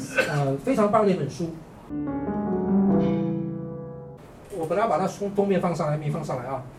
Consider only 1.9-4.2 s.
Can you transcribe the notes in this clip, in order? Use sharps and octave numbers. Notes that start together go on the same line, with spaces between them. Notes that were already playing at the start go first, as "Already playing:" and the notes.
Already playing: D2 D4
C#4
G#3
F#3
G3
C#3 E3